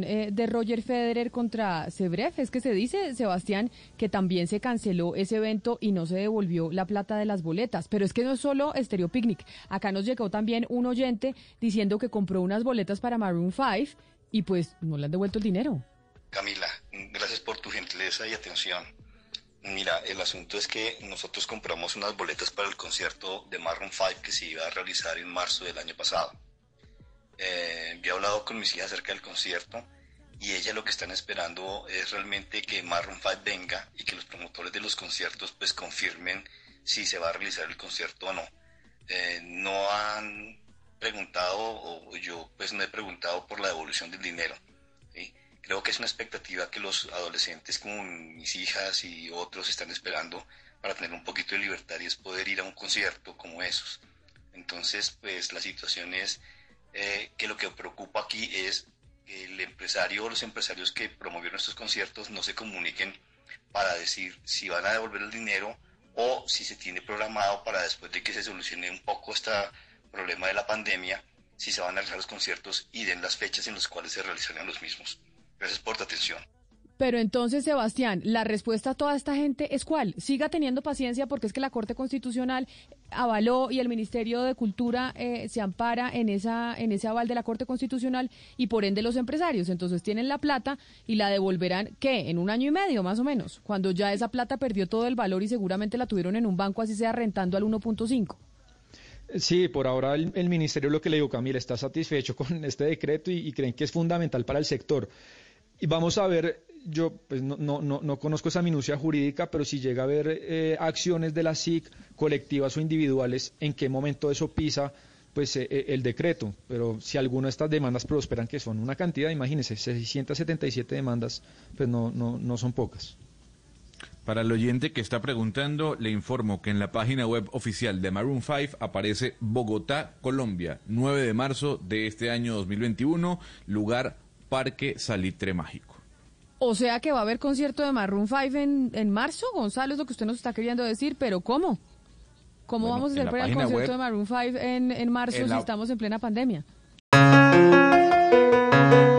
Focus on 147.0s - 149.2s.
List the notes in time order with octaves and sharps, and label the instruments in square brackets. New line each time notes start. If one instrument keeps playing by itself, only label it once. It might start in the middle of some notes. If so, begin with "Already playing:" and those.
[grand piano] C#3
C#4
F3
C#4
F4
F4
B3
B3
C#3
B3